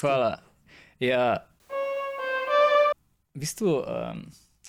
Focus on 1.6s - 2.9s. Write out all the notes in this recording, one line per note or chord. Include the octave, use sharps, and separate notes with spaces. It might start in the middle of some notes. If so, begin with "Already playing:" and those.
C#5
C5
D5